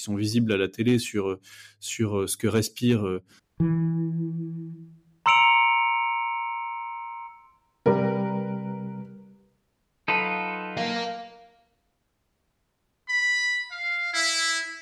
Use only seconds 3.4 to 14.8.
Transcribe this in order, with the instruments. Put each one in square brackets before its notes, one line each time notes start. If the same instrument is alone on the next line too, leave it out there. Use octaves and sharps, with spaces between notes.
[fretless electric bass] E3
[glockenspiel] A#5 C6 E6 C#7 D7 F7
[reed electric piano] C3 G3 [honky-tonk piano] A#4 B4
[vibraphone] F#3 [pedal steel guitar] D#4 F4 B4 [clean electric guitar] A4
[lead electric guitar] A#4 F5
[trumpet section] B5
F5
E4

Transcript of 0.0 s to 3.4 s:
sont visibles à la télé sur sur ce que respirent